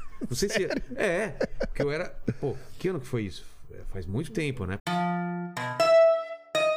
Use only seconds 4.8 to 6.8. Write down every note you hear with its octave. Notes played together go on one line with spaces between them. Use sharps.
F3
B2
E5
D#5